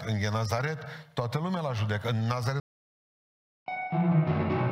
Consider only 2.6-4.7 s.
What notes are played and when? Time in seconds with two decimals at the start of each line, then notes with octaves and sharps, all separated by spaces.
3.68 F#5
3.92 E3 F3
4.11 D#3
4.26 F#2 A2 D3 F#3
4.50 B2 F#3 G#3 D#4 F#4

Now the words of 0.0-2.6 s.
În Nazaret, toată lumea l-a judecat. În Nazaret,